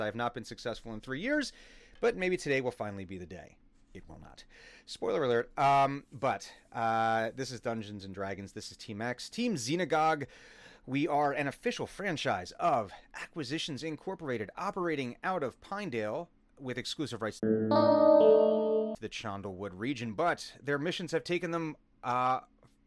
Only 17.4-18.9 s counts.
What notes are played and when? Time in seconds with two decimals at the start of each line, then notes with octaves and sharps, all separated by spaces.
17.43 A2
17.71 D4 D#4
18.20 A3